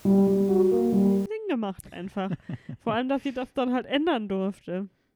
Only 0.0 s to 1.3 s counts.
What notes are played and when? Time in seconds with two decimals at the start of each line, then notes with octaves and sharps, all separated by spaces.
0.05 G3
0.27 G3
0.48 F#4
0.71 A#3
0.92 G3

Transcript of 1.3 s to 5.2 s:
Sinn gemacht einfach. Vor allem, dass sie das dann halt ändern durfte.